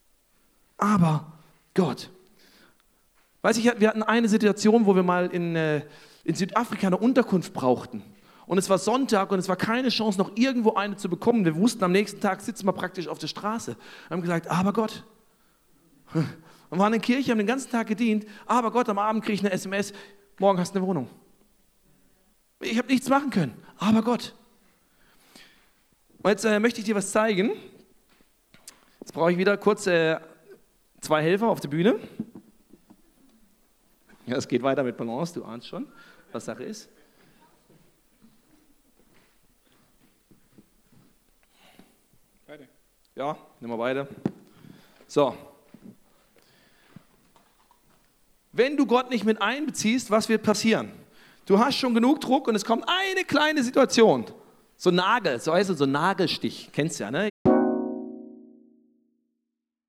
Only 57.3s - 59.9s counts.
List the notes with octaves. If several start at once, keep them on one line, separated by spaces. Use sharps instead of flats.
A#3 C4 D4 D#4 F#4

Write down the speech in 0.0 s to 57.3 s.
Aber Gott. Weiß ich, wir hatten eine Situation, wo wir mal in, äh, in Südafrika eine Unterkunft brauchten. Und es war Sonntag und es war keine Chance, noch irgendwo eine zu bekommen. Wir wussten, am nächsten Tag sitzen wir praktisch auf der Straße. Wir haben gesagt, aber Gott. Wir waren in der Kirche, haben den ganzen Tag gedient, aber Gott, am Abend kriege ich eine SMS, morgen hast du eine Wohnung. Ich habe nichts machen können, aber Gott. Und jetzt äh, möchte ich dir was zeigen. Jetzt brauche ich wieder kurz äh, zwei Helfer auf der Bühne. Ja, es geht weiter mit Balance, du ahnst schon, was Sache ist. Ja, nehmen wir beide. So. Wenn du Gott nicht mit einbeziehst, was wird passieren? Du hast schon genug Druck und es kommt eine kleine Situation. So Nagel, so heißt es, so Nagelstich, kennst du ja, ne?